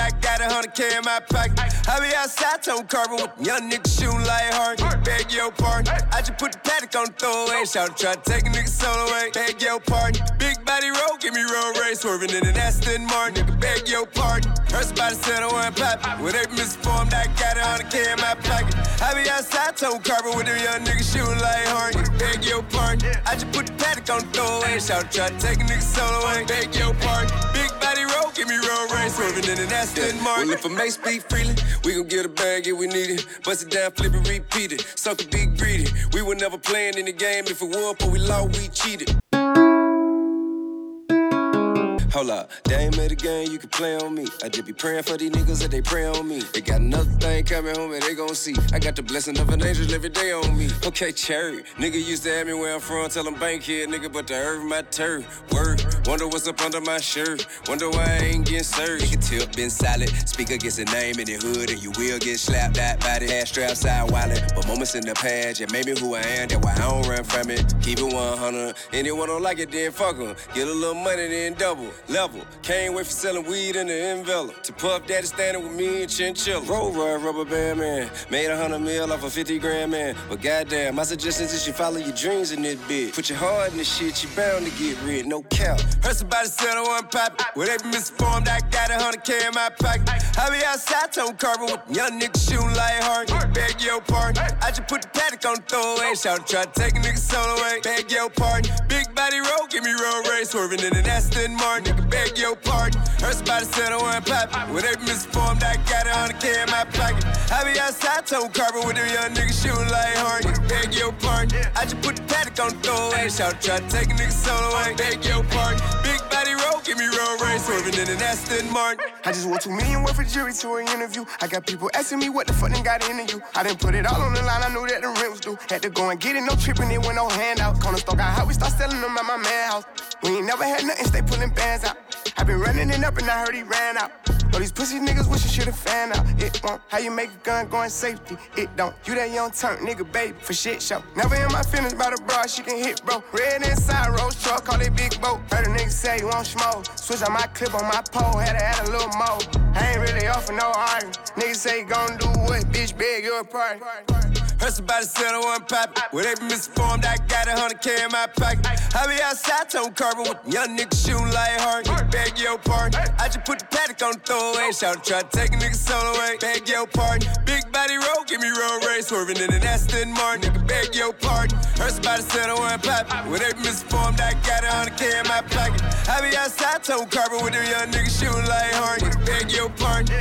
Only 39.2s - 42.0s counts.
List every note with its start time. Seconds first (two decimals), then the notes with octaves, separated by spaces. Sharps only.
39.33 C#4
39.55 E4
41.09 E4
41.31 C#4
41.53 G#3
41.75 G3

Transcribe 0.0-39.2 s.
I got a hundred K in my pocket. I be outside, tone carbon with young niggas shooting like hard. Beg your pardon. I just put the paddock on the throwaway. Shout out, try to take a nigga soul away. Beg your pardon. Big body roll, give me road race. Swerving in an Aston Martin. Nigga, beg your pardon. Heard somebody said I wasn't poppin'. Well, they be misinformed. I got a hundred K in my pocket. I be outside, tone carbon with them young niggas shooting like hard. Beg your pardon. I just put the paddock on the throwaway. Shout try to take a nigga soul away. Beg your pardon. Big body roll, give me road race, swerving in an Aston Martin. Well, if a make speak freely, we gon' get a bag if we need it. Bust it down, flip it, repeat it. Sucker big greedy. We were never playing in the game. If it won, but we lost, we cheated.